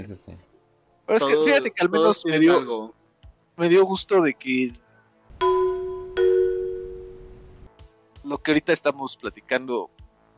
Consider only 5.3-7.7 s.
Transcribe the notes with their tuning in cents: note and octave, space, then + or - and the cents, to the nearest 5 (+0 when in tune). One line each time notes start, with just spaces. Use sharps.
F#4 +0 F5 -10 B5 +30
F#4 +0 A#4 +0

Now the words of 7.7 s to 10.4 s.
lo que ahorita estamos platicando